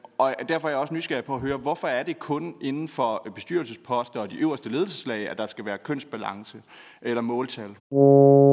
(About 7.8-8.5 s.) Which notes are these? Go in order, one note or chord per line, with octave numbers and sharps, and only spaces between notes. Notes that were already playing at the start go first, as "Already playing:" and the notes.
C#3